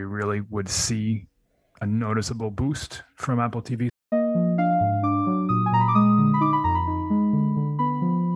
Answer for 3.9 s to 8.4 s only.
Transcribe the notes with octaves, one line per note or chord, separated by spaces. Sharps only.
A#3 D#5
F3
D4 F5
G#2
D4 D6
F#3
A#2 D#6
G#5
A#2 A#5
B5
D6
G#3 D#6
D3
B5
D#4 D6
B5
F2 A#5
B5
D#4
G#3
D3
D3
B3 B5
F3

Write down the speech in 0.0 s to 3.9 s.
really would see a noticeable boost from Apple TV.